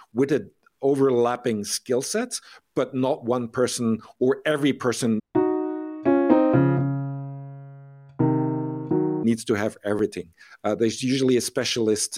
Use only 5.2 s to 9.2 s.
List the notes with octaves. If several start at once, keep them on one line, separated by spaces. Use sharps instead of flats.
D#4 F#4
C#4 F4
C4 D#4
C#3 F3
C#3
C3 D#3
D#3 F#3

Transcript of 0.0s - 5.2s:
with a overlapping skill sets, but not one person or every person